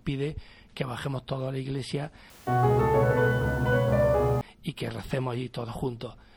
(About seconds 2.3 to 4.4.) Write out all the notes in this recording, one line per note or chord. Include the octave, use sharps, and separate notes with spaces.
B2 F#4
C#2 G#4
C#2 A4
B2 C#5
B4
B2 A4
B4
C#2
C#2
B2
B4
B2 C#5
C#2 D5
C#2
B2 G#4